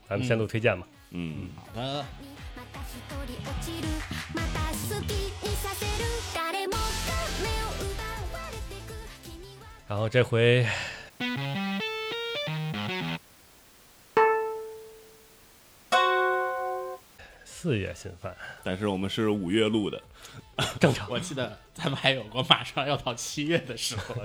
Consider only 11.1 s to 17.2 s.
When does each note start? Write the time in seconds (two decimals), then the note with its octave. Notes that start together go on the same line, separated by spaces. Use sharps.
11.21 B3
11.36 C#3
11.55 G3
11.80 A4
12.12 A#4
12.35 D5
12.47 D#3
12.74 G#2
12.88 F#3
13.01 E2
14.17 A4
15.92 F#4 C5 F#5